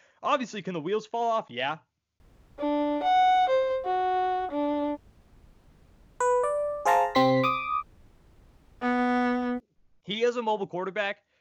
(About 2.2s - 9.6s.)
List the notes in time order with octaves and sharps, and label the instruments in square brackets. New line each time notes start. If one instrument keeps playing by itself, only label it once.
[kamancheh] D4
F#5
C5
F#4
D4
[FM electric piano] B4
D5
G#4 C5 F5 A5 A#5
C3 C4 C6 B6
D6 D#6
[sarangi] B3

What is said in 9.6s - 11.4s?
He is a mobile quarterback,